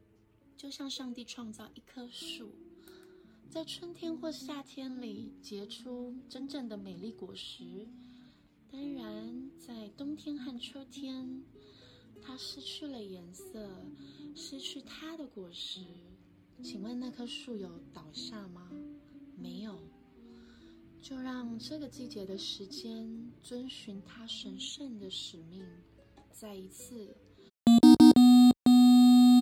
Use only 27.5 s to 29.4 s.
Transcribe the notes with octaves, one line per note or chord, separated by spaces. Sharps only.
A#3
B3 D#4
B3 D#4
B3
B3